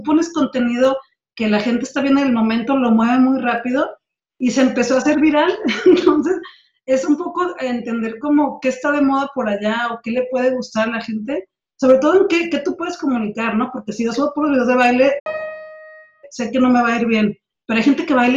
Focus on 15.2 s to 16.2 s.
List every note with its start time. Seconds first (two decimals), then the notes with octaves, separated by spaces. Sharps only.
15.26 D#5